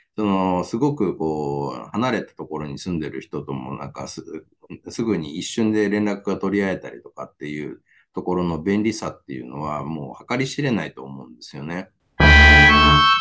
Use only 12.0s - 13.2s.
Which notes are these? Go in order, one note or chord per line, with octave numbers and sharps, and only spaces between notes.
D2 G5 G#5 B5
C#6 E6 G6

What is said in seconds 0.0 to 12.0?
そのすごくこう離れたところに住んでる人ともなんかすすぐに一瞬で連絡が取り合えたりとかっていうところの便利さっていうのはもう計り知れないと思うんですよね。